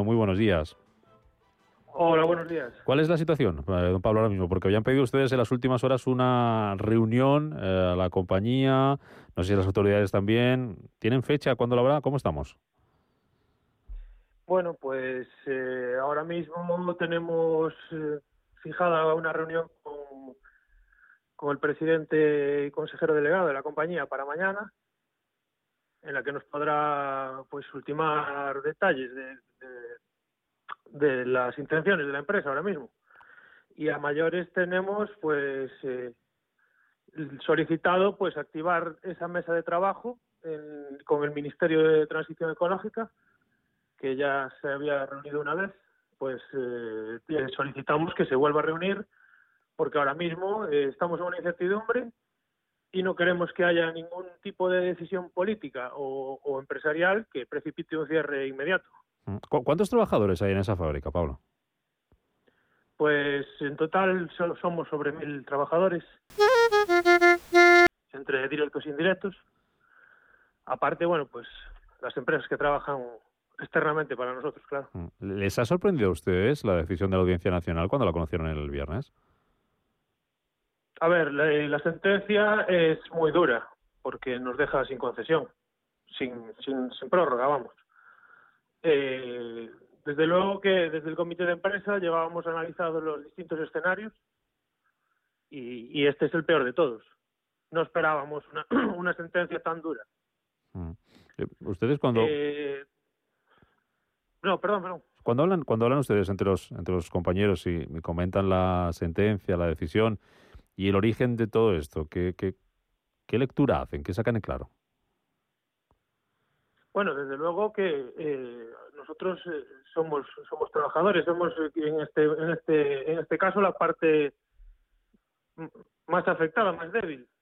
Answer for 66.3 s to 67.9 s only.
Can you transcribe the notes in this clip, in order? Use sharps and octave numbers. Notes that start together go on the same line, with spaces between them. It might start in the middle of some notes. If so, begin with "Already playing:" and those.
G#4
C5
A#4
G#4
F4
F4
F4
F4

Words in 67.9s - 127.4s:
entre directos e indirectos. Aparte, bueno, pues las empresas que trabajan externamente para nosotros, claro. Mm. ¿Les ha sorprendido a ustedes la decisión de la Audiencia Nacional cuando la conocieron el viernes? A ver, la, sentencia es muy dura porque nos deja sin concesión, sin, sin, sin prórroga, vamos. Eh, desde luego que desde el comité de empresa llevábamos analizados los distintos escenarios y, este es el peor de todos. No esperábamos una, sentencia tan dura. Mm. Eh, ustedes cuando eh, no, perdón, perdón. Cuando hablan, cuando hablan ustedes entre los entre los compañeros y me comentan la sentencia, la decisión y el origen de todo esto, ¿qué, qué, qué lectura hacen? ¿Qué sacan en claro? Bueno, desde luego que eh, nosotros eh, somos somos trabajadores, somos eh, en este en este en este caso la parte más afectada, más débil,